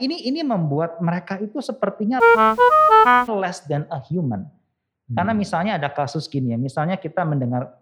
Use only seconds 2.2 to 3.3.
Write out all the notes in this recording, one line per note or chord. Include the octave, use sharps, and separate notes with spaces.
A#4
A3
B4
D#5
A4
B3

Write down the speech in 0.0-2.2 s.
ini ini membuat mereka itu sepertinya